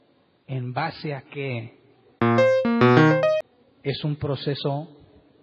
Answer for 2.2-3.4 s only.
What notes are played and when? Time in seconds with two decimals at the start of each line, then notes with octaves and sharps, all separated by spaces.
2.21 A#2
2.38 C5
2.65 A#3
2.81 B2
2.97 D#3
3.11 C5
3.23 D#5